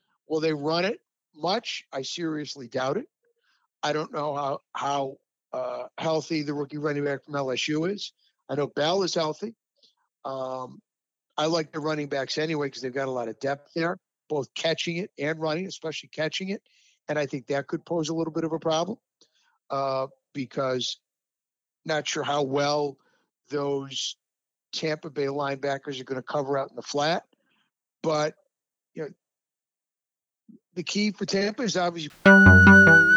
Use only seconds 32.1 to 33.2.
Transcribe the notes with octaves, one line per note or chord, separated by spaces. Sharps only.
G3 F#6
F#2
G3
E3